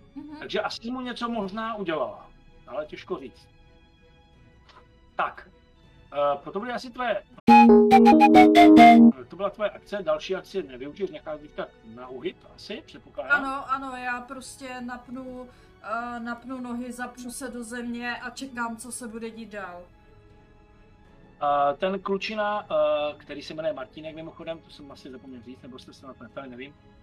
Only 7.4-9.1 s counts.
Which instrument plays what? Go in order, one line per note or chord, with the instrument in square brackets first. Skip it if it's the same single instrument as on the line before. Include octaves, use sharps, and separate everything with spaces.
[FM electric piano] A#3 [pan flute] G#5
[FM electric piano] G#4
[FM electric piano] A#3 [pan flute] G5
[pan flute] G#5
[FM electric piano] D#4
[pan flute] G#5
[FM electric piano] D#4 [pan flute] F#5
[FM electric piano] D#4 [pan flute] F5
[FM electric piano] A#3 [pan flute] F5